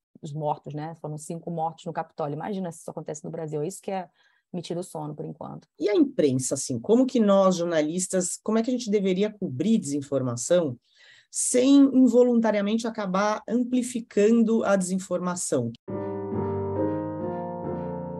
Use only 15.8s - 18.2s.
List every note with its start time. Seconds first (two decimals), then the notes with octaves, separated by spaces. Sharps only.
15.88 G#2 G3 D4
16.32 G2 D3 G3 A#3
16.75 D#3 G#3 D#4 G#4 C5
17.19 F3 A#3 F4
17.63 F2 D3 F3 A#3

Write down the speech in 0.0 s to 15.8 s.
os mortos, né? Foram cinco mortos no Capitólio. Imagina se isso acontece no Brasil. É isso que é me tira o sono por enquanto. E a imprensa, assim, como que nós, jornalistas, como é que a gente deveria cobrir desinformação sem involuntariamente acabar amplificando a desinformação?